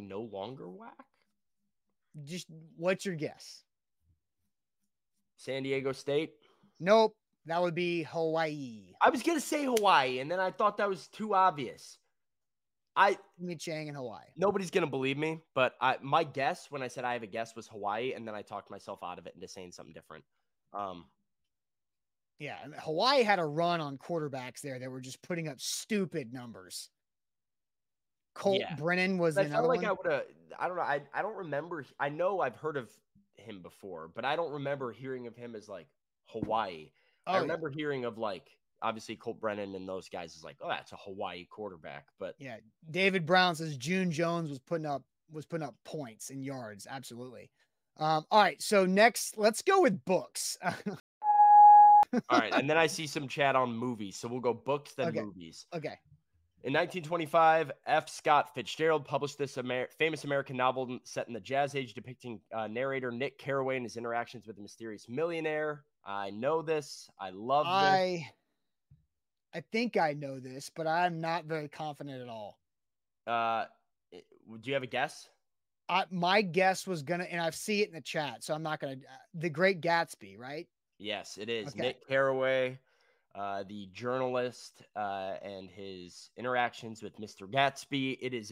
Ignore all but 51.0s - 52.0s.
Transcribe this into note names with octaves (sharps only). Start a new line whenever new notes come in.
G#5